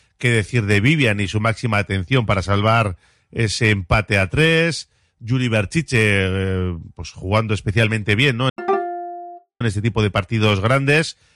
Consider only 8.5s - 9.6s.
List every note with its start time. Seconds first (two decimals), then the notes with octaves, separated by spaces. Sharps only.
8.58 F4
8.68 G4
8.73 F4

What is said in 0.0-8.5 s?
qué decir de Vivian y su máxima atención para salvar ese empate a tres, Yuri Berchiche, eh, pues jugando especialmente bien, ¿no?